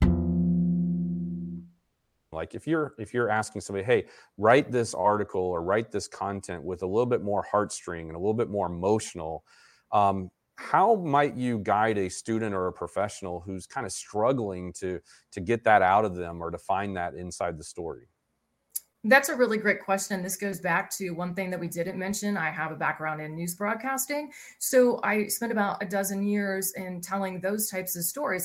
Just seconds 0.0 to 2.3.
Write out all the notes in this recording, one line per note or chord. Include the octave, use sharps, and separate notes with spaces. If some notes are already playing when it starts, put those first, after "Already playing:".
E2 F3